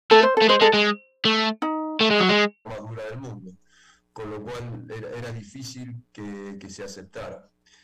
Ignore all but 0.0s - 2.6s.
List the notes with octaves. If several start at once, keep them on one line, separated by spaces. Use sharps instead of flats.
A3 A4
C5
A4
A3
G#3 C5
G#3 A4
G#3
A3
D#4
A3
G#3
F#3
G#3